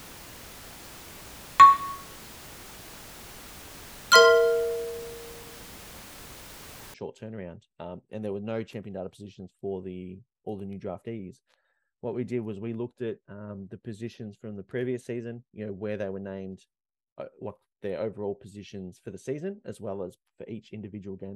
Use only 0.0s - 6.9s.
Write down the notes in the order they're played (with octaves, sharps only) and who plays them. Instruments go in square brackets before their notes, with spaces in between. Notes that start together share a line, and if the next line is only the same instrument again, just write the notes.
[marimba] C#6
[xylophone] A#4 E5 C6 F6